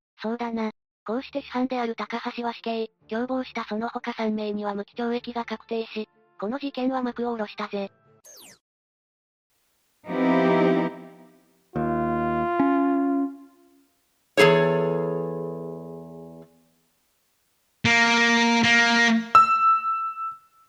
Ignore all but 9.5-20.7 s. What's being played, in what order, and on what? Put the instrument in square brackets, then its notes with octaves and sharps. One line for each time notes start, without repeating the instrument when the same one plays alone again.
[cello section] F3 B3 C4 D#4 E4 G4
[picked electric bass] D#2 [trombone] F4
[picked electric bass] C#4
[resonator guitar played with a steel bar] E2 G3 G#4 A4 C#5
[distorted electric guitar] A#3
A#3
[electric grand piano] E6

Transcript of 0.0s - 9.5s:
そうだな。こうして主犯である高橋は死刑、共謀したその他3名には無期懲役が確定し、この事件は幕を下ろしたぜ。